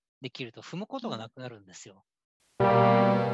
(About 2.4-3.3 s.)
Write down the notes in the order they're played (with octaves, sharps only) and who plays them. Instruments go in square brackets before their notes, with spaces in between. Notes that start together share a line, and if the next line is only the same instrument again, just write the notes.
[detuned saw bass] B2 [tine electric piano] G3 G4 [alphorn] A#3